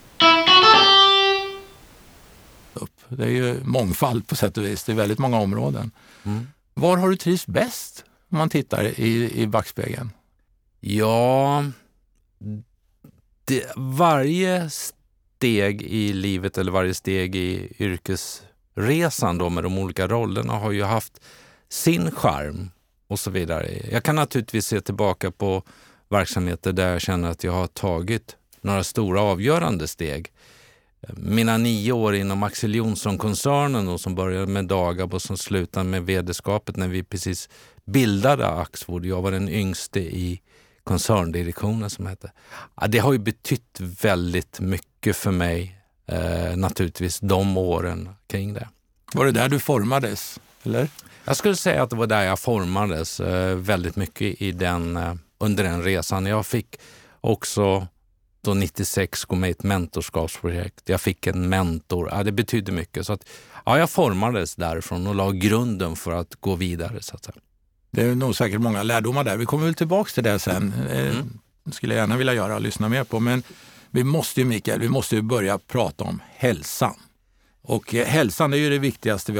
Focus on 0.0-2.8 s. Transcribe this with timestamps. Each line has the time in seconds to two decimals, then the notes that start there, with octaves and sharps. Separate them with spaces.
0.22 E4
0.48 F#4
0.63 A4
0.74 G4